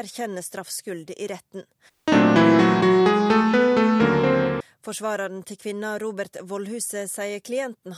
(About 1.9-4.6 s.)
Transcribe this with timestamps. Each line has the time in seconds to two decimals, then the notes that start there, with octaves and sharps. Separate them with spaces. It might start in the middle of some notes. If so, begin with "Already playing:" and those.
2.08 D#4
2.12 A#2 F#3 A3 C4 D4
2.36 E3 E4
2.59 F#3 F#4
2.82 F#3 F#4
3.06 G#3 G#4
3.30 A3 A4
3.53 B3 B4
3.77 A3 A4
4.00 D#2 D3 F#3 A#3 C#4 A#4
4.23 C4 C5